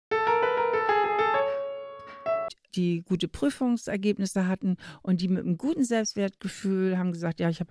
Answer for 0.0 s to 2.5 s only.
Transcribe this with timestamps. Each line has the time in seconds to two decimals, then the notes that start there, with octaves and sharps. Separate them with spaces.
0.11 A4
0.27 A#4
0.42 B4
0.57 A#4
0.73 A4
0.89 G#4
1.04 G#4
1.19 A4
1.34 C#5
2.26 E5